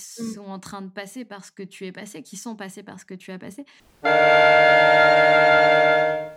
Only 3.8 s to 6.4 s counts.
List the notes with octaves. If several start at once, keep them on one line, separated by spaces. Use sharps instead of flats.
D3 D#3 D4 F5